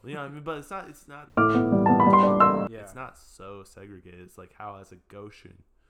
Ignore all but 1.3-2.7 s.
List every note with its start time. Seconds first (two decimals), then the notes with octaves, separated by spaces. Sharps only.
1.37 A2 D6 F6
1.55 B3
1.72 G3
1.86 B3 A5
2.00 B5
2.07 G3
2.13 C6
2.23 D4 D6
2.40 D4 C6 E6